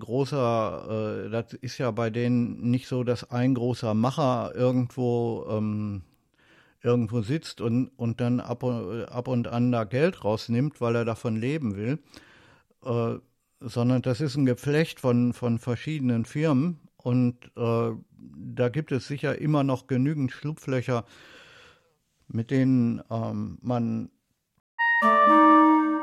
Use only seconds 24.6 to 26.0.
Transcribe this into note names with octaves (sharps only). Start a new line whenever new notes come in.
A#5
A3 D5
D#4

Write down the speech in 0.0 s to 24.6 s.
großer, äh, das ist ja bei denen nicht so, dass ein großer Macher irgendwo ähm, irgendwo sitzt und, und dann ab, ab und an da Geld rausnimmt, weil er davon leben will, äh, sondern das ist ein Geflecht von, von verschiedenen Firmen und äh, da gibt es sicher immer noch genügend Schlupflöcher, mit denen ähm, man